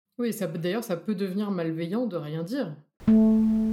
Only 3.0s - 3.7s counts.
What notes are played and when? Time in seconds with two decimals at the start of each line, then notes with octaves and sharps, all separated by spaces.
3.08 A3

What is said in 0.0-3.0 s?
Oui, d'ailleurs, ça peut devenir malveillant de rien dire.